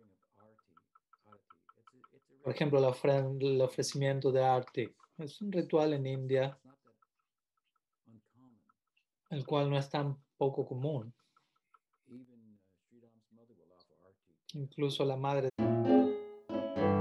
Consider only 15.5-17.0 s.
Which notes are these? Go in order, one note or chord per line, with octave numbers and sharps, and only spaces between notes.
A#2 E4
C4 F4 G#4 D5
G#4
C#4 E4
G2 D3 E3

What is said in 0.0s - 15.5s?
Por ejemplo, la ofren- el ofrecimiento de arte es un ritual en India, el cual no es tan poco común. Uh. Incluso la madre